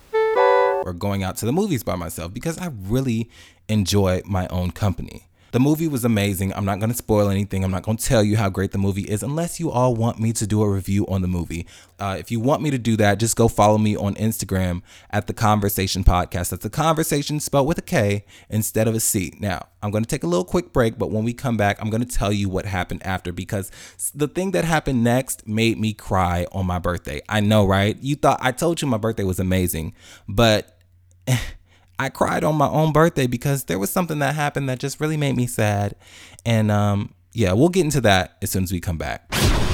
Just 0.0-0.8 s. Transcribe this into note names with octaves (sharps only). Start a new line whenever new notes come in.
A4
G4 B4 C#5 F#5 A5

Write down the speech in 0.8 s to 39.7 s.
or going out to the movies by myself, because I really enjoy my own company. The movie was amazing. I'm not going to spoil anything. I'm not going to tell you how great the movie is unless you all want me to do a review on the movie. Uh, if you want me to do that, just go follow me on Instagram at the Conversation Podcast. That's the conversation spelled with a K instead of a C. Now, I'm going to take a little quick break, but when we come back, I'm going to tell you what happened after because the thing that happened next made me cry on my birthday. I know, right? You thought I told you my birthday was amazing, but I cried on my own birthday because there was something that happened that just really made me sad. And um, yeah, we'll get into that as soon as we come back.